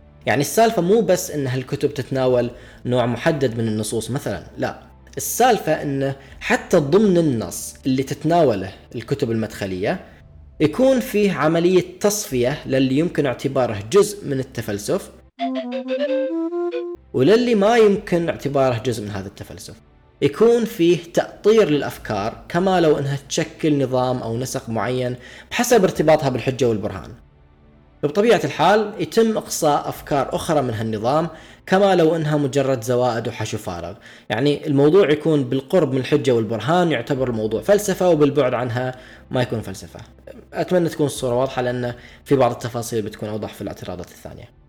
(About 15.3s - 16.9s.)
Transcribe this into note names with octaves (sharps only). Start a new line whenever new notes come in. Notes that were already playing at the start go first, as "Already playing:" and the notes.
C4 F5
E5
B3
C5
C4
C5
C4 D5
D4 C5
E4
F4
F4 B4